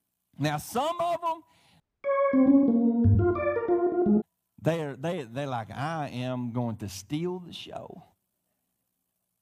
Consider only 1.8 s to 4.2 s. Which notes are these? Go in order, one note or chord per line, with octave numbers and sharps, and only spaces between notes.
C#5
C4
C#4
A#3
G2
F4
D5
A#4
F4
F4
G#3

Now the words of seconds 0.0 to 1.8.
Now, some of them,